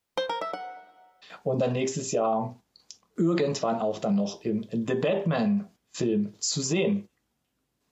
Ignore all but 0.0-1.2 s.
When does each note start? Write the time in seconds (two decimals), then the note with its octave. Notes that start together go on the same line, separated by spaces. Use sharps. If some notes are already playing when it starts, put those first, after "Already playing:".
0.17 C5
0.29 A#4
0.41 E5
0.53 F#5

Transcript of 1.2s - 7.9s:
Und dann nächstes Jahr irgendwann auch dann noch im The Batman Film zu sehen.